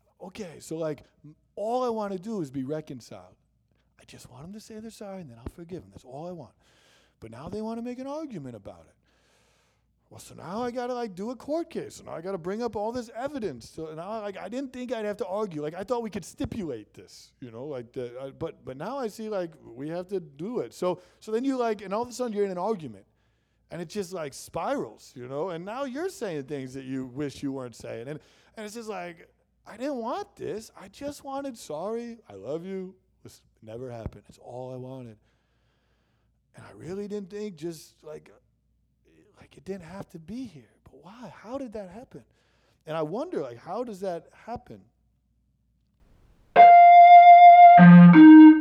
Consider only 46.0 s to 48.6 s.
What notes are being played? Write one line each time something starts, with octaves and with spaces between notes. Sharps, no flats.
F5
F3
D#4